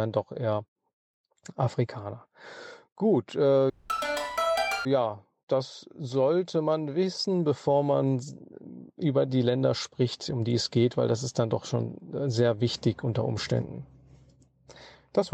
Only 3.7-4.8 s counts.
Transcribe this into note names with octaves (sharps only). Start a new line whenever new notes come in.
E6
D4
B5
E5
G5
F6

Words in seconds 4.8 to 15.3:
ja, das sollte man wissen, bevor man über die Länder spricht, um die es geht, weil das ist dann doch schon sehr wichtig unter Umständen. Das